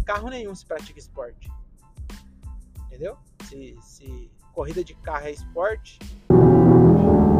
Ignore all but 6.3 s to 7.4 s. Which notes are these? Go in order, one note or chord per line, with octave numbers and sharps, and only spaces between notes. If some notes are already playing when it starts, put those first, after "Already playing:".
Already playing: F#1 E2 B2 F#3 G4
F#1
E2 B2 F#3
E1
D2 D3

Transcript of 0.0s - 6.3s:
carro nenhum se pratica esporte. Entendeu? Se, se corrida de carro é esporte,